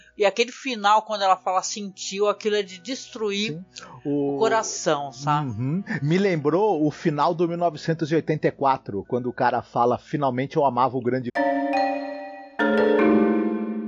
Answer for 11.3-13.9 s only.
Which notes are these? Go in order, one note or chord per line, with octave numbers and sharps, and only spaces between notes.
C#4 D4 C#5 D5 F5
D5 G5
A3 D4 G#4 A4 C5 C#5
G#4 B4 D5 A5
G#3 A3 D#4 E4 F#4 G4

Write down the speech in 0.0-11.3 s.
E aquele final, quando ela fala sentiu, aquilo é de destruir o... o... coração, sabe? Uhum. Me lembrou o final do 1984, quando o cara fala finalmente eu amava o grande